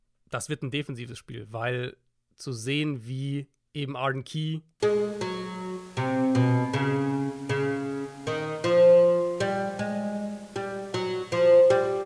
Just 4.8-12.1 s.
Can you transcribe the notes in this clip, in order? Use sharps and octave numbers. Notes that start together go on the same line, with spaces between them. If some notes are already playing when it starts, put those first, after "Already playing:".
G#3
F#3
C3
B2
C#3
C#3
D#3
F3
G3
G#3
G3
F#3
F3
G3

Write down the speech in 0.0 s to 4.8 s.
das wird ein defensives Spiel, weil zu sehen, wie eben Arden Key,